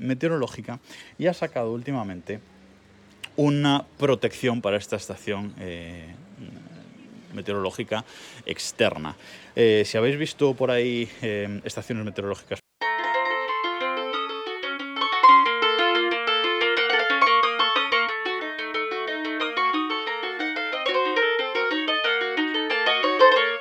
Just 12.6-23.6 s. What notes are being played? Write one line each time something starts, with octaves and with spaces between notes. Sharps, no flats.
A3 A#5
F4
A#5
C4
A#5
A4
A3 C6
F4
C4
A4
C#4 D#6
A4
F#4
C#4
C#4
A4 C#6
F#4
C6
C#4
A#3
A4
F4
A#3
A#3
A4
F4
A#3
A#3 F#5
A4 F#5
F5
C#4
A#3 C#6
A#3 D#6
A4 C#6
C#4 D#6
A#3 C#6
A3
F#4
D#4
A3
A3
F#4
D#4
A3
A#3 D#6
F#4 C#6
D#4 D#6
A4 C#6
A#3 A#5
F#4 A5
D#4 F#5
A4 F5
C4 D#5
F#4 C#5
C5
D#4
A#4
A4
C4 A4
F#4 A#4
D#4 C#5
A4 D#5
A#3 F#5
F#4
D#4
A4
A#3 A5
F#4 D#5
D#4 C#5
A4 C5
C5
A#3 C#5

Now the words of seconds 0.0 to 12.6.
meteorológica, y ha sacado últimamente una protección para esta estación meteorológica externa. Eh, si habéis visto por ahí eh, estaciones meteorológicas